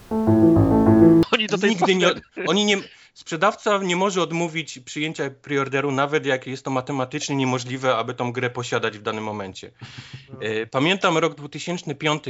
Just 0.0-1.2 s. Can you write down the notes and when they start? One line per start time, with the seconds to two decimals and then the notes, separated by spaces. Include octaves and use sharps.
0.11 A3
0.27 A2
0.42 E3
0.56 A1
0.71 A3
0.86 A2
1.01 E3